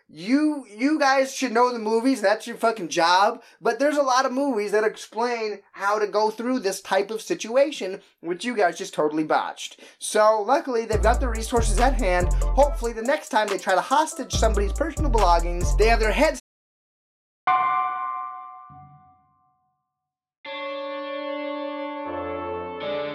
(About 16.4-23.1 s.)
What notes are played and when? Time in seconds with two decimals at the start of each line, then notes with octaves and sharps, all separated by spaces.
17.47 F#5 C6 D6
20.46 D4 C#5
22.06 F2 A4
22.81 D3 G#3 D4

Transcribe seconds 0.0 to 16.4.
You you guys should know the movies. That's your fucking job. But there's a lot of movies that explain how to go through this type of situation, which you guys just totally botched. So luckily they've got the resources at hand. Hopefully the next time they try to hostage somebody's personal belongings, they have their heads